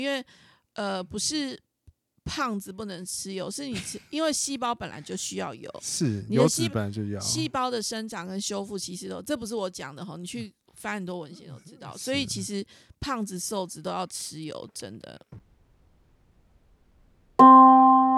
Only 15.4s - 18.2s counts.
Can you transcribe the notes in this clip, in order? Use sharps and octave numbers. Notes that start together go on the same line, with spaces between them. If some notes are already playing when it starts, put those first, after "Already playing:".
C4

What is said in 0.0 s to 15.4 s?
因为呃，不是胖子不能吃油，是你吃，因为细胞本来就需要油。是，油脂本来就要。细胞的生长跟修复其实都，这不是我讲的哈，你去翻很多文献都知道。所以其实胖子瘦子都要吃油，真的，